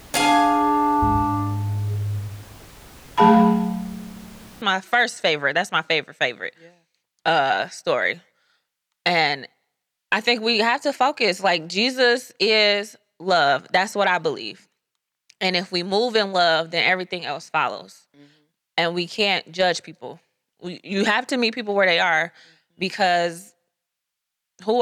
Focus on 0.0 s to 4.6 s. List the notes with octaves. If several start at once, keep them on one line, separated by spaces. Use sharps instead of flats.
D4 G#4 F5 G#5
G#2
F#3 A3 G#4 F5 A5 B5